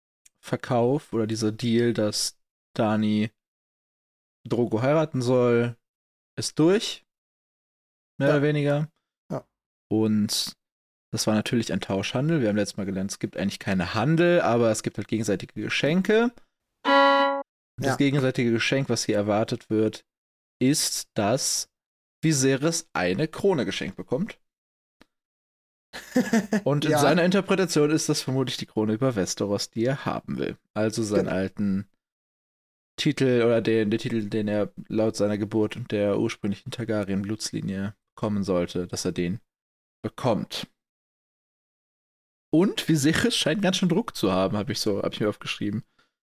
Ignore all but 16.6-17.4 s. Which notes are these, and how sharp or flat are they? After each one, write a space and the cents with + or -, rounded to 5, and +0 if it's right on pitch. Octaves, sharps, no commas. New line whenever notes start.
C#4 +0 B5 +0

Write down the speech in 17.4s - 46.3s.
Und Ja. das gegenseitige Geschenk, was hier erwartet wird, ist, dass Viserys eine Krone geschenkt bekommt. Und in Ja. seiner Interpretation ist das vermutlich die Krone über Westeros, die er haben will. Also seinen Genau. alten Titel oder den, den Titel, den er laut seiner Geburt und der ursprünglichen Targaryen-Blutslinie bekommen sollte, dass er den bekommt. Und Viserys scheint ganz schön Druck zu haben, habe ich so, habe ich mir aufgeschrieben.